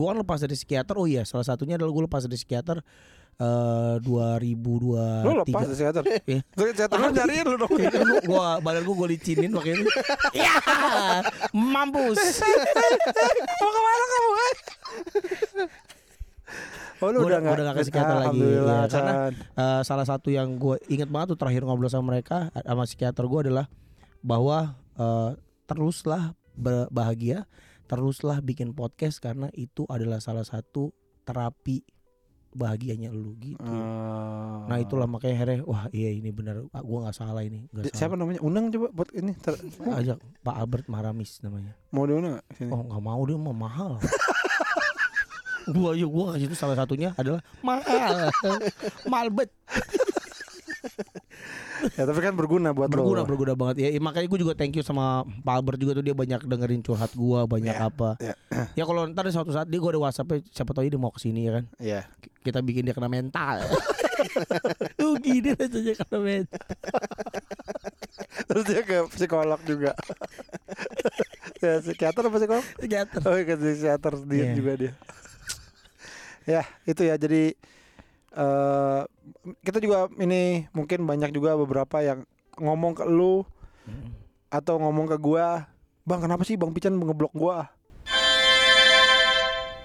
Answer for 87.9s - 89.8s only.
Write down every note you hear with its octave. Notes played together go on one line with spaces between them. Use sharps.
C5 E5 G5 C6 A6